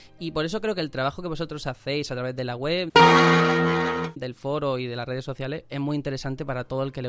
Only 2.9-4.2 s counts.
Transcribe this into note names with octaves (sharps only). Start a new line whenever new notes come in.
E2 A#4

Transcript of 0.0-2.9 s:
y por eso creo que el trabajo que vosotros hacéis a través de la web,